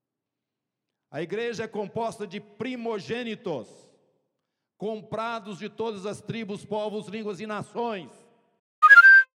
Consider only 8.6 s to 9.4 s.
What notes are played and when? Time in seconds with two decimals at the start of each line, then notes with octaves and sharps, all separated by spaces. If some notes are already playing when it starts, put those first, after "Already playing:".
8.83 D#6
8.89 G#6
8.96 F6
9.02 G6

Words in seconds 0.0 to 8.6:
A igreja é composta de primogênitos, comprados de todas as tribos, povos, línguas e nações,